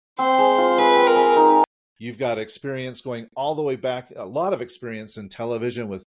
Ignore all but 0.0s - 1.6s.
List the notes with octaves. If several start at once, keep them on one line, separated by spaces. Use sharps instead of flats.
C4 C5
G#3
F4
G#3 B4
C4
A#4
G#3
D#4